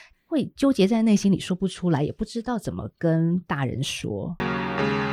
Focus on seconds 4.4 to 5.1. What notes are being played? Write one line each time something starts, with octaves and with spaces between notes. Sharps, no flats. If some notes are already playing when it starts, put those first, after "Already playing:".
Already playing: D#2 C#3 F#3 A#3 C#4
D#2 C#3 G#3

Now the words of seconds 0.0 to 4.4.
会纠结在内心里说不出来，也不知道怎么跟大人说。